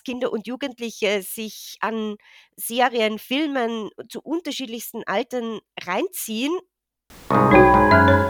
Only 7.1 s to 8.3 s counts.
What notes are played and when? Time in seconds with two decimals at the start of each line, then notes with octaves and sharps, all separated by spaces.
7.30 C2 G#2 F4 C#6 D#6
7.51 B1 D#4 F#4 C#5 G5 B5 G#6
7.74 G#2
7.91 F#2 E5 F6 F#6
8.08 C#5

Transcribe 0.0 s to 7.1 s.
Kinder und Jugendliche sich an Serien, Filmen zu unterschiedlichsten Altern reinziehen,